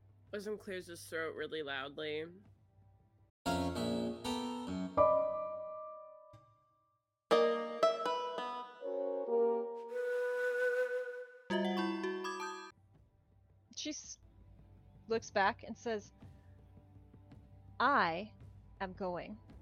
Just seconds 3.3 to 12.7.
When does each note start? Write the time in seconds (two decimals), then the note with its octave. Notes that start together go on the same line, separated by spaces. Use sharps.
3.46 F2 C#4 B4 E5 F5 A#5
3.76 A#1 G#3 E5
4.25 B3 G4 A4 A#5
4.67 F#2
4.97 D5 D#5 B5 D6
7.31 A#3 D5 D#5
7.83 E5
8.06 B4
8.38 B3
8.83 C#4 F#4 A#4 C5 C#5
9.28 A#3 G4 A#4
9.90 B4
11.50 G3 F4 F#4 D#5 E5
11.65 F#5
11.77 E4 B5 C#6
12.04 F#4
12.24 B5 D6 D#6 G#6
12.40 A5 D#6 G6